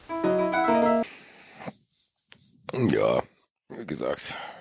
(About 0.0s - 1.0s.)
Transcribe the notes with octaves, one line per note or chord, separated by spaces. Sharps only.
E4
F#3 D#5
E4
E4 F#5
A#3 E5
D#5
A#3 E5